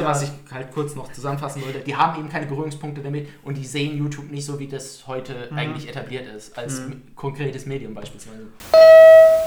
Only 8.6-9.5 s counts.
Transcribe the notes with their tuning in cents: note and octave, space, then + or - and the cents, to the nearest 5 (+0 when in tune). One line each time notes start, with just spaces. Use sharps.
E5 -40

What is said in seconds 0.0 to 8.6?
was ich halt kurz noch zusammenfassen wollte, die haben eben keine Berührungspunkte damit und die sehen YouTube nicht so, wie das heute Mhm. eigentlich etabliert ist, als Mhm. konkretes Medium beispielsweise.